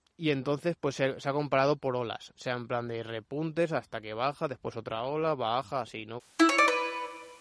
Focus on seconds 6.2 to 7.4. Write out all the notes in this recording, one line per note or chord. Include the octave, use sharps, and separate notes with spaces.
E4
C#5
D5
B4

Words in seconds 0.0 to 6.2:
y entonces pues se, ha comparado por olas, sea, en plan de repuntes hasta que baja, después otra ola, baja, así, ¿no?